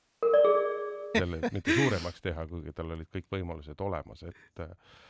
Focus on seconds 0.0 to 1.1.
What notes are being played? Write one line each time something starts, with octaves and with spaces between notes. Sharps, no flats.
A#4
D5
G#4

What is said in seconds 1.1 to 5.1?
selle, mitte suuremaks teha, kuigi tal olid kõik võimalused olemas, et